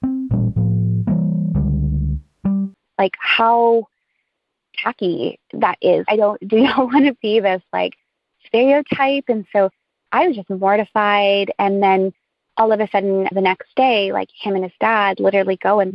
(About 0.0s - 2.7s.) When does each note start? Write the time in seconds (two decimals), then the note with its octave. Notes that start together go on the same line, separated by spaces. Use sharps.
0.03 C4
0.31 A1 A#2 G3 C#4
0.56 A2 F3
1.07 E3 G3 A#3
1.55 C#2 D3 G3 G#3
2.45 G3